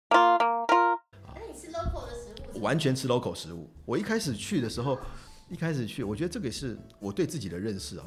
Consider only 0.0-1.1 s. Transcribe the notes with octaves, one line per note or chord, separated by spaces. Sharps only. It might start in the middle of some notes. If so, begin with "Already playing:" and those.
A#3 F4
A#3
F4 A#4